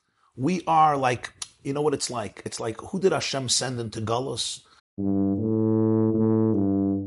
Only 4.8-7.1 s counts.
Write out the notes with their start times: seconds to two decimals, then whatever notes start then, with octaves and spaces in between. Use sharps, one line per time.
4.98 G2
5.37 A2
6.14 A2
6.54 G2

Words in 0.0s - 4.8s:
we are like, you know what it's like? It's like, who did Hashem send into Galus?